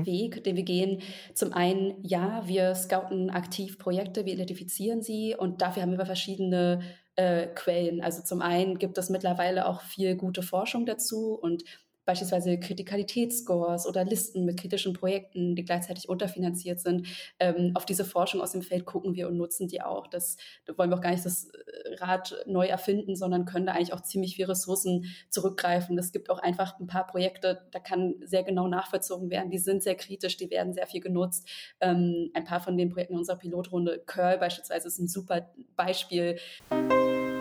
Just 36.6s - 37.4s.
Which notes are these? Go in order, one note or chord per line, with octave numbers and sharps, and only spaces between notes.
C3 D#4
C5